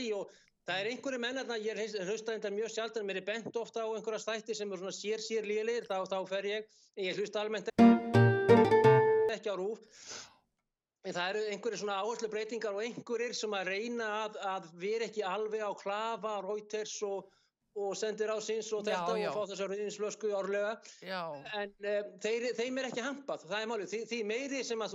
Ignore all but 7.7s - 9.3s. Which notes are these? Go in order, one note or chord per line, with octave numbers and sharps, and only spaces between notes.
G3 A#3 F4
A#2 G4
G3 A#3 A#4
A4
G4
A4
C3 A4